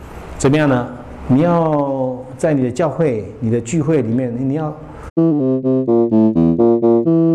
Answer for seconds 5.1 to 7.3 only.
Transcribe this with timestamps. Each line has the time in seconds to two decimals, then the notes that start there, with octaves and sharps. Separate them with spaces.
5.17 E3
5.32 D3
5.40 C3
5.64 C3
5.88 A#2
6.11 A2
6.35 E2
6.58 A#2
6.82 A#2
7.06 E3